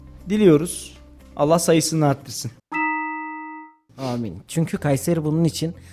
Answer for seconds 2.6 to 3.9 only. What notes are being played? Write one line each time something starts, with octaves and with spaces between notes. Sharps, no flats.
D#4 A#5 D#6 E6 B6 E7